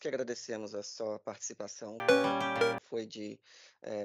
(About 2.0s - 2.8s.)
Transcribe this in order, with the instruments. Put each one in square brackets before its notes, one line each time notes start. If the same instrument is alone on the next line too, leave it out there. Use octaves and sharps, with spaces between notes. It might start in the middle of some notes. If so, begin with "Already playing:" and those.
Already playing: [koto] A#2 G4
[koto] C#4 [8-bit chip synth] B4
[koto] G3
G4
A#2
[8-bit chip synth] A#4